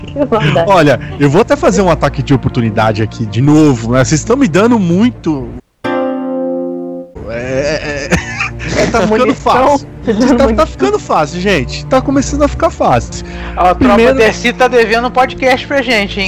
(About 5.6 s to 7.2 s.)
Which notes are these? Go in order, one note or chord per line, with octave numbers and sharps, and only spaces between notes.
F3 C4 D4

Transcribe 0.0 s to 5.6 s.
Olha, eu vou até fazer um ataque de oportunidade aqui de novo, né? Vocês estão me dando muito.